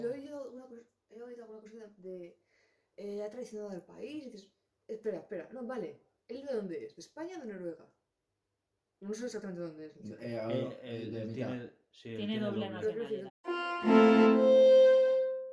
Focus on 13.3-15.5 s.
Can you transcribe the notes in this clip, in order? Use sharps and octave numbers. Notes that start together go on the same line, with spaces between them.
F4
A3 A#3 C4 E4 F4 A4
C5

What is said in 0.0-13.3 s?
yo he oído una cosa, he oído alguna cosa de, de eh, ha traicionado al país y dices, espera, espera, no, vale, ¿él de dónde es? ¿De España o de Noruega? No sé exactamente dónde es. Eh, a- Él, eh, él- de tiene, sí, él Tiene tiene doble Pero nacionalidad.